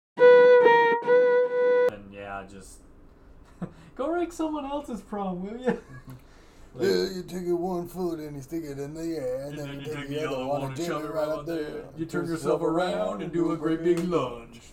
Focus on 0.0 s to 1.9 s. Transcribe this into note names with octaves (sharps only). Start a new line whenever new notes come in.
B4
A#4
B4
B4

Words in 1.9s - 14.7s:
and yeah, just go wreck someone else's prom, will you? Yeah, you take it one foot and you stick it in the air, and, then, you take the other one and jam it right up there. You turn yourself around and do a great big lunge.